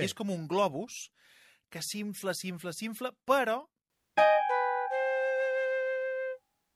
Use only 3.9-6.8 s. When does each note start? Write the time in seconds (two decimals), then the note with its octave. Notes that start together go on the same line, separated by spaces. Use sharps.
4.17 D#5 G5 G#5
4.48 B4
4.90 C5